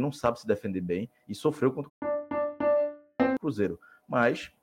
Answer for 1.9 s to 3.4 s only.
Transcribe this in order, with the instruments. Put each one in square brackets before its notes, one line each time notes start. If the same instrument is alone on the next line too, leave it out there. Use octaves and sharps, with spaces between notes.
[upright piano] D4
D4
D4
C4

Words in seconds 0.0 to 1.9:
não sabe se defender bem e sofreu contra